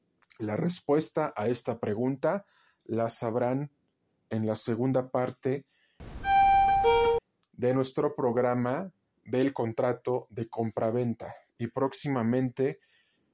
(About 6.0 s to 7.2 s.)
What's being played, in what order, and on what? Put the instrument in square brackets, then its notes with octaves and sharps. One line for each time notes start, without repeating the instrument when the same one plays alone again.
[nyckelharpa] G5
A#4